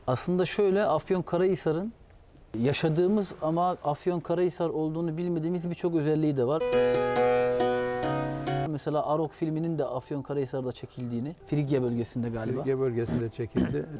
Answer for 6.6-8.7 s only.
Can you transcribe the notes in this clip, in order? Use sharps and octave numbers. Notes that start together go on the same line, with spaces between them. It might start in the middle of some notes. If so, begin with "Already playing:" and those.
Already playing: B3 B4
B2 G#4
G#4
B2 F#4
B3 F#4
C#3 D#4
C#3 F#4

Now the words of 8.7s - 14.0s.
Mesela Arok filminin de Afyonkarahisar'da çekildiğini, Frigya bölgesinde galiba. Ege bölgesinde çekildi.